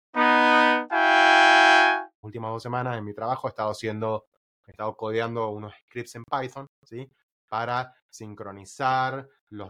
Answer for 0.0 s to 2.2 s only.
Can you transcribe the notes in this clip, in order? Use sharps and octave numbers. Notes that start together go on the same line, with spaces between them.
B3 D#4
E4 F#4 F5 G5 G#5